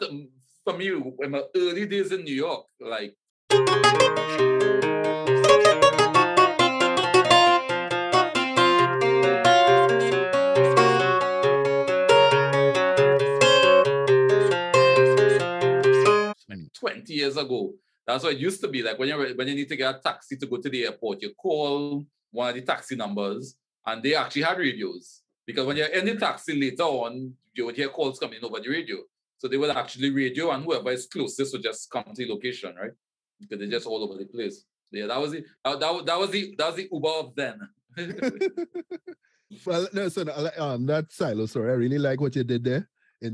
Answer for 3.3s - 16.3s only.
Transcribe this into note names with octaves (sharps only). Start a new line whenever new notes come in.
C3 G#4
F#4
G#3
G#4
D#3
C5
D#4
C3
G#3
D#3
D#4
C3
D#5
G#3 C#5
D#5
D#3
C#5
D#4
G#4
F3 F#4
D#4 F#4
C4 F4
F3 F4
F#4
F3
F#4
D#4
F4
C4
F3
F3
D#4 F#4
C4 F4
F3 F4
C3
A#3
F#3
C#4 F4
C3
A#3
F#3
C#4
C3
A#3 F#4
F#3
C#4
C#3
C#4
F#3
C#3 A#4
C#3
C#4
F#3
C#3
C#3
C#4 C5
F#3
C#3
C3
G#3
F3
C3 C5
C3
G#3
F3
C3
C3
G#3 D#5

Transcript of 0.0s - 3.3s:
um, for me in my early days in New York, like,